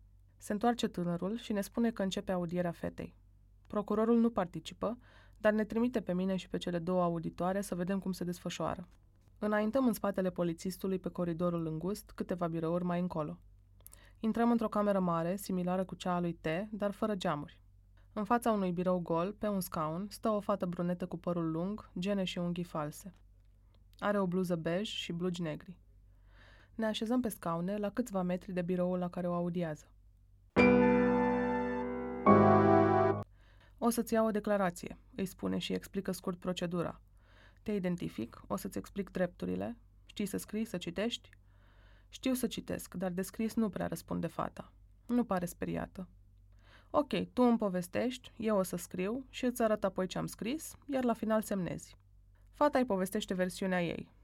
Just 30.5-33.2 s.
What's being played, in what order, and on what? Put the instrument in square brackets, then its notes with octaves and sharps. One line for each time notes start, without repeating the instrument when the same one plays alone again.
[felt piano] C2 B3 D7
[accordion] A5
[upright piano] G#1 G#3 C#6 [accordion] E4 F#4 G4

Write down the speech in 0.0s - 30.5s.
Se întoarce tânărul și ne spune că începe audierea fetei. Procurorul nu participă, dar ne trimite pe mine și pe cele două auditoare să vedem cum se desfășoară. Înaintăm în spatele polițistului pe coridorul îngust, câteva birouri mai încolo. Intrăm într-o cameră mare, similară cu cea a lui T, dar fără geamuri. În fața unui birou gol, pe un scaun, stă o fată brunetă cu părul lung, gene și unghii false. Are o bluză bej și blugi negri. Ne așezăm pe scaune la câțiva metri de biroul la care o audiază.